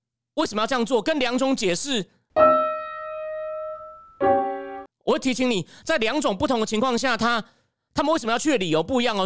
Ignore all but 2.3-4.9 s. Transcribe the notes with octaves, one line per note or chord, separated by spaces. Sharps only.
D#5 E6
C#4 G4 C#5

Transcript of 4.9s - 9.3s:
我会提醒你，在两种不同的情况下，他他们为什么要去的理由不一样哦。